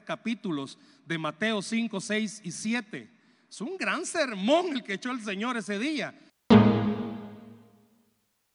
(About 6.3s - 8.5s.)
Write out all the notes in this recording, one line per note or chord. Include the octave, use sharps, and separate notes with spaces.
A2 G#3 A#3